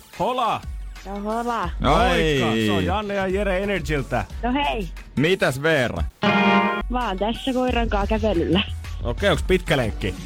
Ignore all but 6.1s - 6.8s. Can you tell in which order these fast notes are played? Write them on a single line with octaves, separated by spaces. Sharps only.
G#3 G3 F4 A#4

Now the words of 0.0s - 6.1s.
Hola! No hola. Moikka! Ai, Se on Janne ja Jere Energyltä. No hei, mitäs Veera?